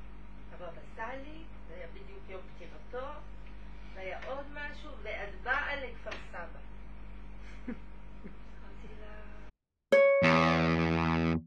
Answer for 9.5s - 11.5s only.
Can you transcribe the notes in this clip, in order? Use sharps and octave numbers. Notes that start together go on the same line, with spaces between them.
C#5
E2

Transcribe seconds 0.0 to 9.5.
הבבא סאלי, זה היה בדיוק יום פטירתו, והיה עוד משהו, ואת באה לכפר סבא. אמרתי לה,